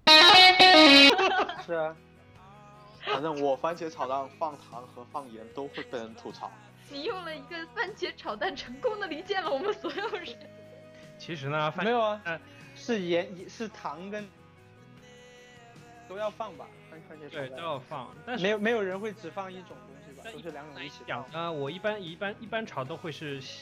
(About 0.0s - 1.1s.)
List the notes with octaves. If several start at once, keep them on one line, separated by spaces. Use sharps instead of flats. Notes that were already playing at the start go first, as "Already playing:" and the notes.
D#4
F4
G#4
F#4
F#4
D#4
C#4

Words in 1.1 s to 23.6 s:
是啊，反正我番茄炒蛋放糖和放盐都会被人吐槽。你用了一个番茄炒蛋，成功的离间了我们所有人。其实呢，番没有啊呃，是盐是糖跟都要放吧，番番茄对炒蛋，都要放，但是没有没有人会只放一种东西吧，但都是两种一起放。讲呢，我一般一般一般炒都会是